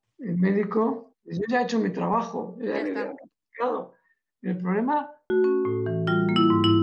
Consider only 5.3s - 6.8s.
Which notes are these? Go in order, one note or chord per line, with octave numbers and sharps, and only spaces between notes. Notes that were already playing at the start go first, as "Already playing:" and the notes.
Already playing: A3 F#4
C#4
A2
E3
G3 F4
A#3
E4
G#2
E4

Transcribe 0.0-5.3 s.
el médico dice, yo ya he hecho mi trabajo, ya he diagnosticado. El problema